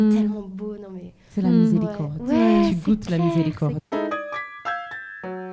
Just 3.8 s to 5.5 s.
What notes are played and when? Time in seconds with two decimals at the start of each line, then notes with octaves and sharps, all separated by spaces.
3.92 G#3 D#4 E4 A4
4.11 D5 D#6 G#6
4.32 D6 G#6 B6
4.65 F5 E6 G6 G#6
4.91 A6
5.23 F#3